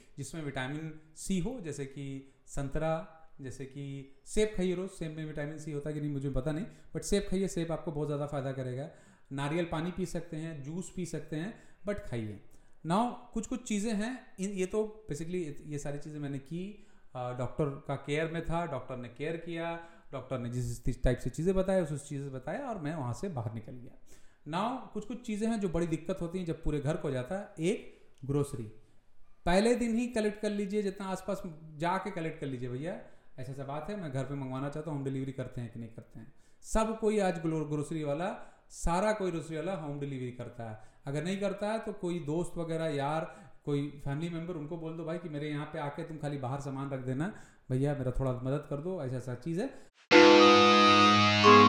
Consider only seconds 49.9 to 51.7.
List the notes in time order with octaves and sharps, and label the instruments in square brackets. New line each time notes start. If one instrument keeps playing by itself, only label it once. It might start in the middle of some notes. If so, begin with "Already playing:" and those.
[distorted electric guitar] G#2 [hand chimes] D#4 F4 B4 [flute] A5
[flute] D#6
[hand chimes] B3 C6 C#6 [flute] G#4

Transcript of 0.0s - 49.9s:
जिसमें विटामिन सी हो, जैसे कि संतरा, जैसे कि सेब खाइए रोज। सेब में विटामिन सी होता है कि नहीं, मुझे पता नहीं बट सेब खाइए, सेब आपको बहुत ज़्यादा फ़ायदा करेगा। नारियल पानी पी सकते हैं जूस पी सकते हैं बट खाइए। नाउ कुछ कुछ चीज़ें हैं, इन, ये तो बेसिकली ये सारी चीज़ें मैंने की। डॉक्टर का केयर में था डॉक्टर ने केयर किया डॉक्टर ने जिस टाइप से चीज़ें बताया उस चीज़ें बताया और मैं वहाँ से बाहर निकल गया। नाउ कुछ कुछ चीज़ें हैं जो बड़ी दिक्कत होती हैं जब पूरे घर को जाता है। एक ग्रोसरी पहले दिन ही कलेक्ट कर लीजिए, जितना आसपास जाके कलेक्ट कर लीजिए भैया। ऐसा ऐसा बात है, मैं घर पे मंगवाना चाहता हूँ होम डिलीवरी करते हैं कि नहीं करते हैं। सब कोई आज ग्रोसरी वाला, सारा कोई ग्रोसरी वाला होम डिलीवरी करता है। अगर नहीं करता है तो कोई दोस्त वगैरह, यार, कोई फैमिली मेंबर उनको बोल दो, भाई, कि मेरे यहाँ पे आके तुम खाली बाहर सामान रख देना। भैया, मेरा थोड़ा मदद कर दो। ऐसा ऐसा चीज़ है।